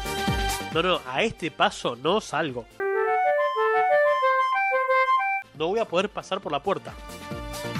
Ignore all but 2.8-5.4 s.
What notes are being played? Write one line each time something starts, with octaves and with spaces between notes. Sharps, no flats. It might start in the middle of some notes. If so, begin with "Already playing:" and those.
Already playing: G4
A4
F#5
D5
C6
A4
F#5
D5
C6
C5
C6
G5
C5
C5
C6
G5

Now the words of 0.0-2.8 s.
No, no, a este paso no salgo.